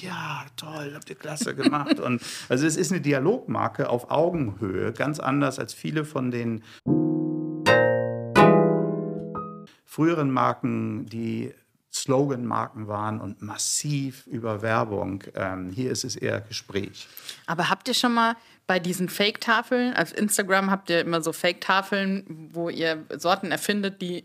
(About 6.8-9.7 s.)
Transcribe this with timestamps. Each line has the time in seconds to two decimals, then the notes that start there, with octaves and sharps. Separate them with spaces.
6.86 D#3 F3 B3
7.66 A#2 C5 A#5
8.36 E3 G3 G#3 D#4 F4 B4
9.35 D#6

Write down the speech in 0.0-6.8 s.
Ja, toll, habt ihr klasse gemacht. und also es ist eine Dialogmarke auf Augenhöhe, ganz anders als viele von den